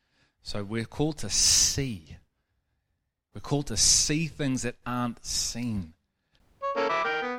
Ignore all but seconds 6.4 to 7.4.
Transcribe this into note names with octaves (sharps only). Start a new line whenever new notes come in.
C#5
A#3 C#4 A4
E5 B5 D6
A#4 G5
B3